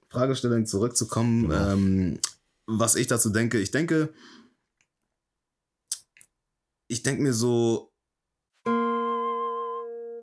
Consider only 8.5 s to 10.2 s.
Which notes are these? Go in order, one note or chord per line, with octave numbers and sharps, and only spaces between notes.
A#3 C6